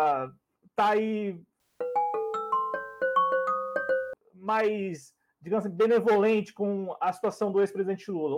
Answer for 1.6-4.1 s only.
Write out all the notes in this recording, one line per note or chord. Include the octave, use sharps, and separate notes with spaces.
B4
G#5
A4
E6
C6
C#5
C5
C#6
C5
D#6
C#5
C5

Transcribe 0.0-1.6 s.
está aí